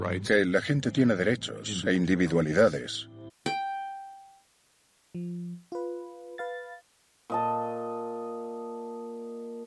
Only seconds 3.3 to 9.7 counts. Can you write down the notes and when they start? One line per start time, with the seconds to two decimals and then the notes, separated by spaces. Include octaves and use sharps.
3.46 G5
5.15 F3
5.72 F4 B4
6.38 B4 F5 A6
7.30 A#2 D#5 A5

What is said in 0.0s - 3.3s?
que la gente tiene derechos e individualidades